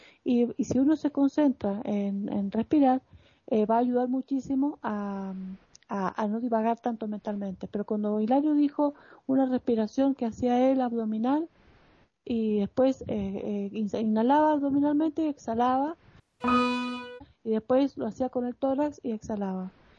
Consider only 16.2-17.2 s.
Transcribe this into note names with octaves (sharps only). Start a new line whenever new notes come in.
B3 B4 D#6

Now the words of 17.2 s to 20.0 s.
y después lo hacía con el tórax y exhalaba.